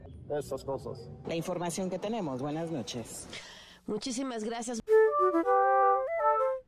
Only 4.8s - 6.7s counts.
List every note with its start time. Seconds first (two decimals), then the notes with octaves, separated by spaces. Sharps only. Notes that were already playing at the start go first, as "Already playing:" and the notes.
4.89 A4
5.07 D5
5.20 F#4
5.32 E4
5.45 G4 B4
5.64 C5
5.82 B4
5.95 C5
6.08 E5
6.20 A4 D5
6.39 C5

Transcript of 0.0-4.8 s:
estas cosas. La información que tenemos. Buenas noches. Muchísimas gracias.